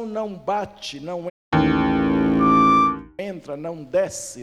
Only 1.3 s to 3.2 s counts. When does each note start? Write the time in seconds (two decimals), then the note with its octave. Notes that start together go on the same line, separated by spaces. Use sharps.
1.53 A1 D#2
2.41 D6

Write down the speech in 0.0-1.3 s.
não bate, não